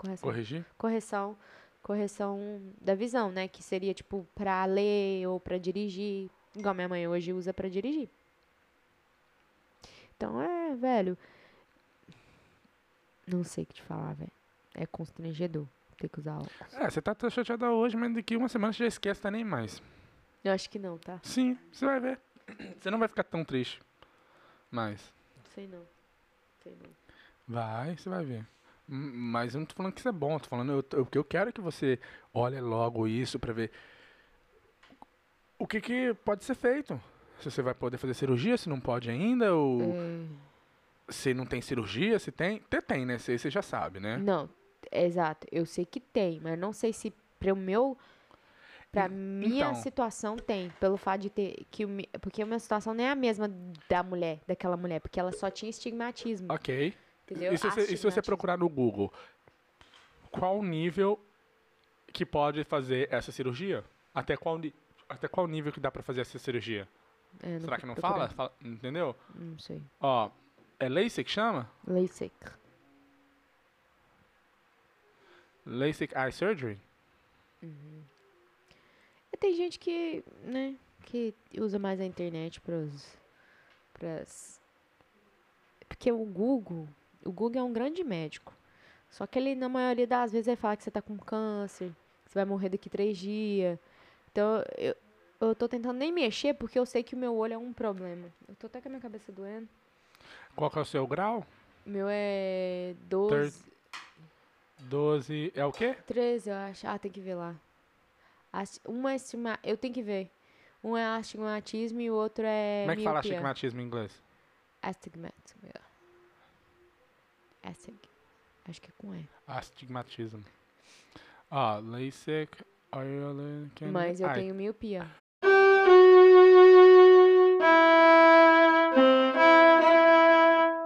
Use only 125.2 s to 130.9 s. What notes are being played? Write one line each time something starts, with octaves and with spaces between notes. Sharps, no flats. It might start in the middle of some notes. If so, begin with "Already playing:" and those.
G4
F#4
E4
C4
E4
E4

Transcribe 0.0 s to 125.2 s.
Correção. Corrigir? Correção, correção da visão, né? Que seria tipo pra ler ou pra dirigir, igual minha mãe hoje usa pra dirigir. Então é, velho. Não sei o que te falar, velho. É constrangedor ter que usar óculos. É, você tá chateada hoje, mas daqui uma semana você já esquece, tá nem mais. Eu acho que não, tá? Sim, você vai ver. Você não vai ficar tão triste. Mas. Sei não. Sei não. Vai, você vai ver. Mas eu não tô falando que isso é bom, tô falando eu, eu- o que eu quero é que você olhe logo isso pra ver o que, que pode ser feito. Se você vai poder fazer cirurgia, se não pode ainda, ou É, se não tem cirurgia, se tem. Até tem, né? Você já sabe, né? Não, exato. Eu sei que tem, mas não sei se para o meu. Pra minha então. situação tem, pelo fato de ter. Que porque a minha situação não é a mesma da mulher, daquela mulher, porque ela só tinha estigmatismo. Ok. Entendeu? E se, você, e se você Astigmatismo. procurar no Google, qual nível que pode fazer essa cirurgia? Até qual, até qual nível que dá pra fazer essa cirurgia? É, Será que não fala? Fala- Entendeu? Não sei. Ó, é LASIK chama? LASIK. LASIK Eye Surgery? E tem gente que, né, que usa mais a internet pros, pras... Porque o Google, o Google é um grande médico. Só que ele, na maioria das vezes, vai falar que você tá com câncer, que você vai morrer daqui três dias. Então, eu, eu tô tentando nem mexer porque eu sei que o meu olho é um problema. Eu tô até com a minha cabeça doendo. Qual que é o seu grau? Meu é 12, 12. É o quê? 13, eu acho. Ah, tem que ver lá. Uma é estima... Eu tenho que ver. Um é astigmatismo e o outro é Como é que fala miopia. astigmatismo em inglês? Astigmatismo. yeah. Astig. Acho que é com E. Astigmatismo. Ó, LASIK, Mas eu Ai, tenho miopia.